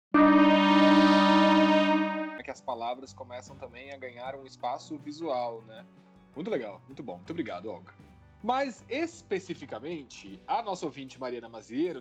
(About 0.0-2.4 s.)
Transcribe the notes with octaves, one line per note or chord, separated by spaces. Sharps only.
G3 D4 D#4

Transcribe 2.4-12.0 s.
é que as palavras começam também a ganhar um espaço visual, né? Muito legal, muito bom. Muito obrigado, Olga. Mas especificamente, a nossa ouvinte Mariana Mazieiro